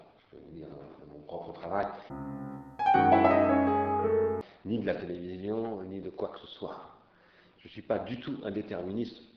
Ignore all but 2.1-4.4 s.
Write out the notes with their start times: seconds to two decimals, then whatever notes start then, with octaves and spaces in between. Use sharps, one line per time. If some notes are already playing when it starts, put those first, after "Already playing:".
Already playing: C#2 C3
2.79 G#5
2.86 G5
2.94 F#2 D#3 G#3 F#4 F#5
3.12 E4 E5
3.25 E5
3.30 D#4 D#5
3.49 C#4 C#5
3.67 G#4
3.85 G#4
3.99 A#4
4.04 A3 A4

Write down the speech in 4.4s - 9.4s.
ni de la télévision, ni de quoi que ce soit. Je ne suis pas du tout un déterministe